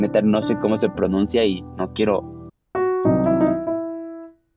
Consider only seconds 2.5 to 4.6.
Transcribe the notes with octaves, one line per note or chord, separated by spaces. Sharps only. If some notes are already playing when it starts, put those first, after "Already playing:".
F#4
C2 C3 D#3 F#3 D#4
E4
D#4
E4
E4